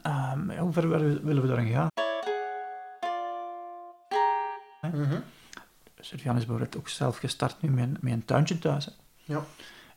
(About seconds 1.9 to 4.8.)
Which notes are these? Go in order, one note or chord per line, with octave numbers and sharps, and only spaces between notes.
E4 C#5 D5
G#4 F#5
F4 D5
G4 G#4 A#5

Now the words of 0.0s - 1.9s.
Ehm, hoe ver willen we daarin gaan?